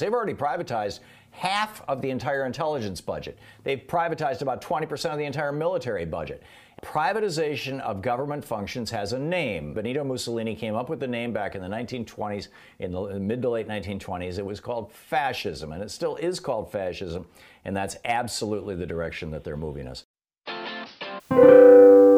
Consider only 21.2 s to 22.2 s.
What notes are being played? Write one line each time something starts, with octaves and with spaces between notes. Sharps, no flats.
C4
B4
D4
G4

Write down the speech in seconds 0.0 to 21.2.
They've already privatized half of the entire intelligence budget. They've privatized about 20% of the entire military budget. Privatization of government functions has a name. Benito Mussolini came up with the name back in the 1920s, in the mid to late 1920s. It was called fascism, and it still is called fascism, and that's absolutely the direction that they're moving us.